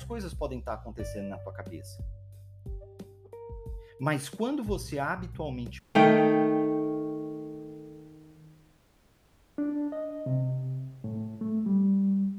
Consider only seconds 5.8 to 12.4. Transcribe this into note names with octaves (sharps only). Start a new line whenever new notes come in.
D#3 A3 G5
D4
D#5
C3
A2
A3
G3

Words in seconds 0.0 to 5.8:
coisas podem estar tá acontecendo na tua cabeça. Mas quando você habitualmente